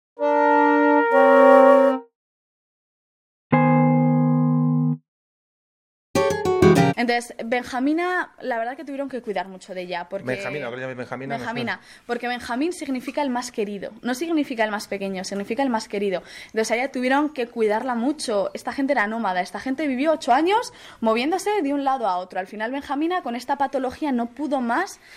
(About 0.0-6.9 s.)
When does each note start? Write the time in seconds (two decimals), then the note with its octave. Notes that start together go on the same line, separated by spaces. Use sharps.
0.19 D4 A#4
1.12 C4 C#5
3.52 D#3 B3 C5 G#5
6.15 G4 A4 C#5
6.30 G#4
6.45 F#4
6.62 C#3 E3 G#3 F#4 G4
6.75 A#2 C#3 F3 G4 A#4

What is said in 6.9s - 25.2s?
Entonces, Benjamina, la verdad que tuvieron que cuidar mucho de ella. Porque... Benjamina, ahora llames Benjamina, no Benjamina, porque Benjamín significa el más querido. No significa el más pequeño, significa el más querido. Entonces, a ella tuvieron que cuidarla mucho. Esta gente era nómada, esta gente vivió ocho años moviéndose de un lado a otro. Al final, Benjamina, con esta patología, no pudo más